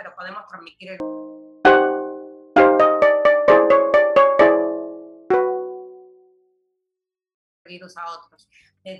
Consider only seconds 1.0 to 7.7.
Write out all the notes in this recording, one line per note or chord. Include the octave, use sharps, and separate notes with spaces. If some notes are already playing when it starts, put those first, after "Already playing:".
Already playing: D#4 C5
D#4 G4 C5 F#5
D#4 G4 C5 F5
D#5
D5
D5
E4 G#4 C5 D5
C#5
D5
C#5
E4 G#4 C5 D5
F#4 B4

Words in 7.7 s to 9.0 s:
virus a otros. Es